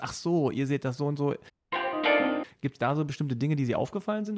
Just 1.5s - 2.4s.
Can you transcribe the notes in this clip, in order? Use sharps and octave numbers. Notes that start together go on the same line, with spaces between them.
C4 D#4 F4 G4
C5
D#4
A#3 D4 F4 A4 D5
C4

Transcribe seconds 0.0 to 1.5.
Ach so, ihr seht das so und so.